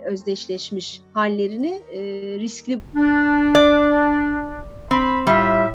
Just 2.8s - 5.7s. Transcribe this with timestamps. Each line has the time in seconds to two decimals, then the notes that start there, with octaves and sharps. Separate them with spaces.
2.95 D4
3.55 D5
4.91 C4 B5
5.27 A2 G3 F4 E5